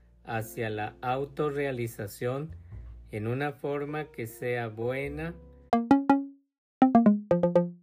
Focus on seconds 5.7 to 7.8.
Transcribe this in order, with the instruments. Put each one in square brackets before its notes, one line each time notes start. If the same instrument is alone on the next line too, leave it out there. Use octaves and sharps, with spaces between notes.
[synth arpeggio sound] A#3
C#4
C#4
C4
A#3
G#3
F3
F3
F3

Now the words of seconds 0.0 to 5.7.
hacia la autorrealización en una forma que sea buena,